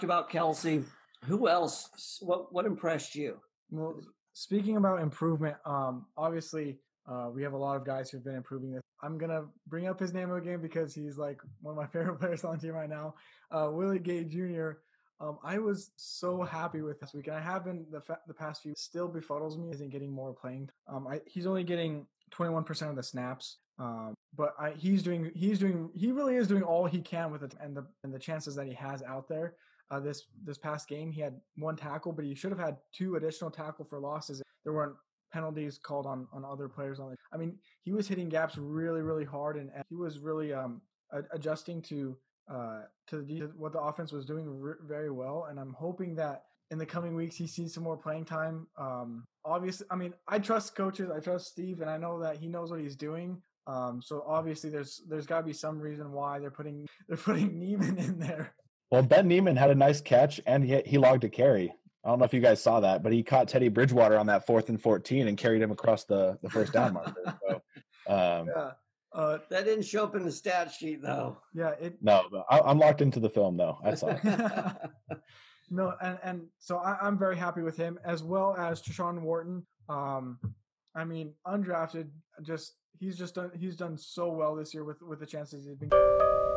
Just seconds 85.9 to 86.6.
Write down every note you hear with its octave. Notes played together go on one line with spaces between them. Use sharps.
G4 C5 D5 D6
D#5 D#6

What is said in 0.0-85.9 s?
about Kelce. Who else? What what impressed you? Well, speaking about improvement, um, obviously uh, we have a lot of guys who've been improving this. I'm gonna bring up his name again because he's like one of my favorite players on the team right now. Uh, Willie Gay Jr. Um, I was so happy with this week, and I have been the fa- the past few. Still befuddles me isn't getting more playing. Um, I, he's only getting 21% of the snaps. Um, but I, he's doing he's doing he really is doing all he can with it and the and the chances that he has out there. Uh, this this past game, he had one tackle, but he should have had two additional tackle for losses. There weren't penalties called on on other players. On the, I mean, he was hitting gaps really really hard, and, he was really um, adjusting to uh, to the, what the offense was doing very well. And I'm hoping that in the coming weeks he sees some more playing time. Um, obviously, I mean, I trust coaches, I trust Steve, and I know that he knows what he's doing. Um, so obviously, there's there's got to be some reason why they're putting they're putting Niemann in there. Well, Ben Niemann had a nice catch and he, he logged a carry. I don't know if you guys saw that, but he caught Teddy Bridgewater on that fourth and 14 and carried him across the, the first down marker. So, um, yeah. Uh, that didn't show up in the stat sheet, though. Yeah, it. No, I, am locked into the film, though. I saw it. no, and and so I, am very happy with him as well as Tershawn Wharton. Um, I mean, undrafted, just he's just done he's done so well this year with with the chances he's been